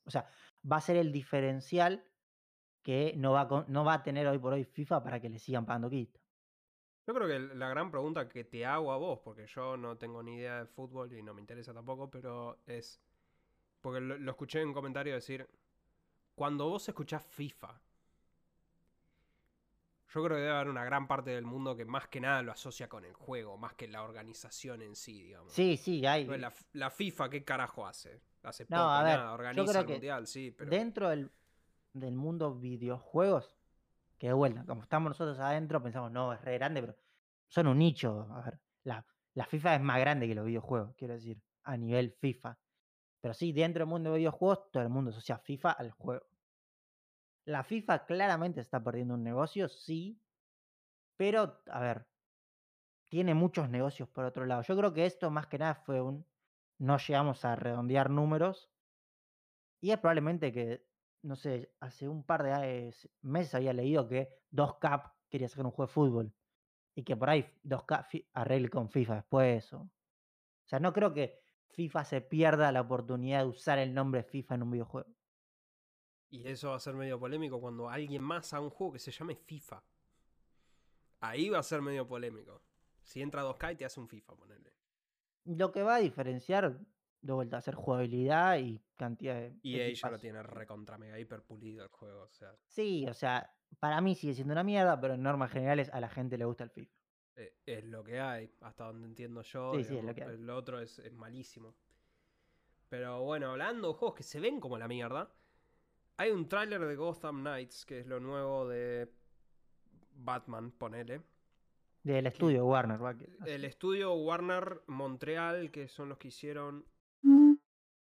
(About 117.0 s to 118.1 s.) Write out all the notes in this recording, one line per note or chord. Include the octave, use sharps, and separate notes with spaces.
C#4
D4